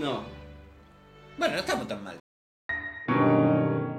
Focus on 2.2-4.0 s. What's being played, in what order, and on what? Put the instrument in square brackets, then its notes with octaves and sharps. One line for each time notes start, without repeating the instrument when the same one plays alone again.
[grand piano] A#6
[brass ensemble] G1 D#3 [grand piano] B2 F#3 C#4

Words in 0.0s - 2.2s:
No. Bueno, no estamos tan mal.